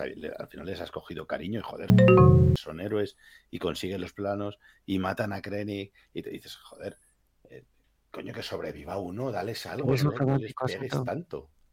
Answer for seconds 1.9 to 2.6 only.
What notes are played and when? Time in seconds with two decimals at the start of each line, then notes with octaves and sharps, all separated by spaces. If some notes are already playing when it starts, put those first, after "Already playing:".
Already playing: A#2 F#3 A3
1.98 C5
2.08 F#4
2.17 F2 C3 D#3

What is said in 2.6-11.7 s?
son héroes y consiguen los planos y matan a Krennic y te dices, joder, eh, coño, que sobreviva uno, dales algo, Es un no, no les pegues tanto.